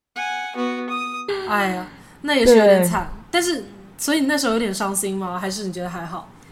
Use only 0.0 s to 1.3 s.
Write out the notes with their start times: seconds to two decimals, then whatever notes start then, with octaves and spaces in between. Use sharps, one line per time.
0.16 F#5 G#5
0.56 B3 F#4
0.89 D#6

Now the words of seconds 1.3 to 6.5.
哎呀，那也是有点惨。但是，所以你那时候有点伤心吗？还是你觉得还好？